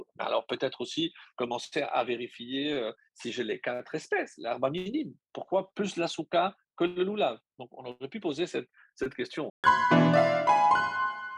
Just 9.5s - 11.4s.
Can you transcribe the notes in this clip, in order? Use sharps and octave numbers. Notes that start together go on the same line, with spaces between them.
B5 C6 F#6 G#6
B2 E3 D4
D5 E5 F5
G#5 B5
C6 F#6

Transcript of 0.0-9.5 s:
Alors peut-être aussi commencer à vérifier euh, si j'ai les quatre espèces, l'arbre minime. Pourquoi plus la souka que le lulav Donc on aurait pu poser cette, cette question